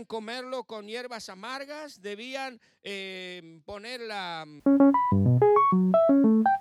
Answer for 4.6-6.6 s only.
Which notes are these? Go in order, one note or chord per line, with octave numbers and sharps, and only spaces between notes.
C#4
C#4
B5
G2
B2
G#4
C#6
F#3
E5
C#4
A3
G5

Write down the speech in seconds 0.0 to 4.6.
comerlo con hierbas amargas, debían eh, poner la,